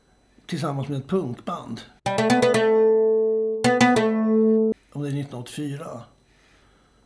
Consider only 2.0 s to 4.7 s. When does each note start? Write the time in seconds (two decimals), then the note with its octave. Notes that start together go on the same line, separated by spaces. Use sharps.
2.06 G3
2.18 A3
2.30 B3
2.42 B3
2.54 A3
3.64 B3
3.81 B3
3.96 A3